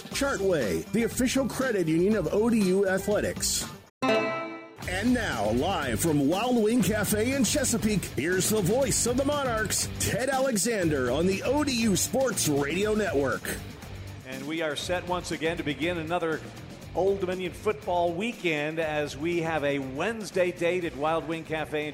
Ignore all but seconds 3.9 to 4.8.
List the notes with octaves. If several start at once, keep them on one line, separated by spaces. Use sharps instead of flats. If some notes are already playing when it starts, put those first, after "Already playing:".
C4
A3
E4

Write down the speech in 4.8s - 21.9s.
And now, live from Wild Wing Cafe in Chesapeake, here's the voice of the Monarchs, Ted Alexander, on the ODU Sports Radio Network. And we are set once again to begin another Old Dominion football weekend as we have a Wednesday date at Wild Wing Cafe in